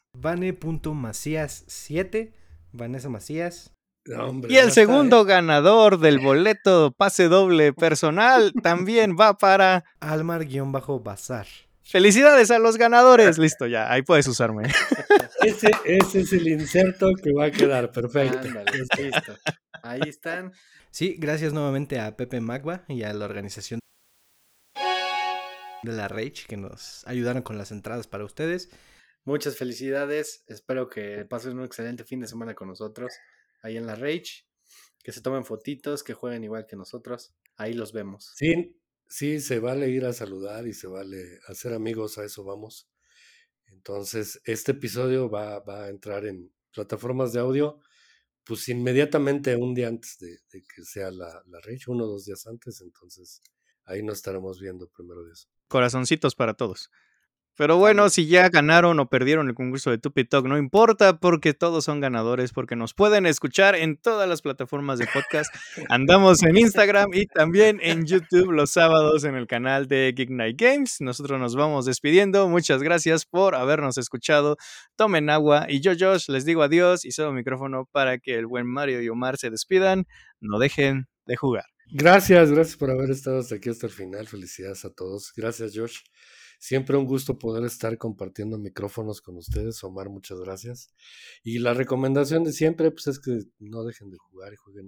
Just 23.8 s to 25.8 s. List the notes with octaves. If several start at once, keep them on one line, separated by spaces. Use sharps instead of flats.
F#4 C#5 G#5